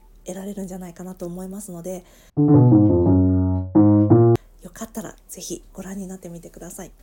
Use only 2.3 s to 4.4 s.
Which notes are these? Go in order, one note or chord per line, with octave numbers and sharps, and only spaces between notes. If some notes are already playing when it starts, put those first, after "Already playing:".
D3
D3
B2
G#2
F2
F#2
G#2
A#2